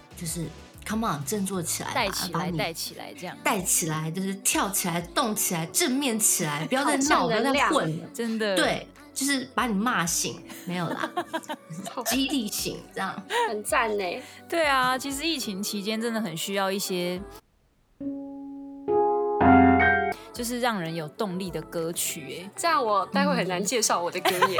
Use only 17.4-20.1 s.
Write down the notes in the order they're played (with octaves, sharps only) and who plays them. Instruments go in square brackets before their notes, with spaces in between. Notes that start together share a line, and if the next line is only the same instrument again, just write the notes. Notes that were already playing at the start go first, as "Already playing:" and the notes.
[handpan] C#4
F4 G#4
[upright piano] F2 G#2 [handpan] G3 F5 F#5
[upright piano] G6 A#6 C#7